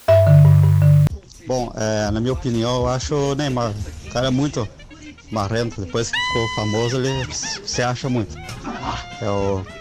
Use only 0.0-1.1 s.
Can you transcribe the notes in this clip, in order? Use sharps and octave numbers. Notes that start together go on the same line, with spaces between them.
G2 E5
D3
G2
G2
D3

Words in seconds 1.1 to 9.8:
Bom, é, na minha opinião, eu acho o Neymar. O cara é muito marrento. Depois que ficou famoso, ele se acha muito. É o